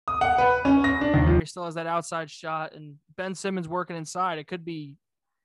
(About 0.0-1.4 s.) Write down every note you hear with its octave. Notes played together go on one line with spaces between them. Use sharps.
D#6
F#5
B4
C#4
A#6
D4
D#2
F3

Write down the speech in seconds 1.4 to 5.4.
He still has that outside shot, and Ben Simmons working inside. It could be,